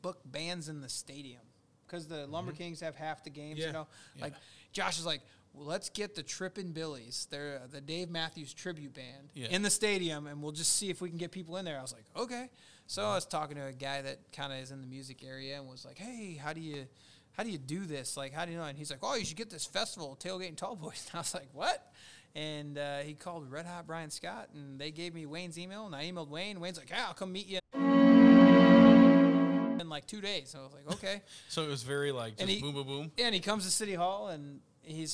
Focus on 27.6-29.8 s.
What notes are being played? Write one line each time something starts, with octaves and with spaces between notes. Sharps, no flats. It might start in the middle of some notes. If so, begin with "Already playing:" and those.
F3 F#3 A#3 C4 C#4 E4